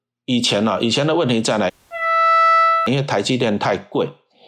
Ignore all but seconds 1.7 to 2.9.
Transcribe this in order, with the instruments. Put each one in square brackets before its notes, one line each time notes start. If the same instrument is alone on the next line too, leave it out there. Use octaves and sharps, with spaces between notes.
[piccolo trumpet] E5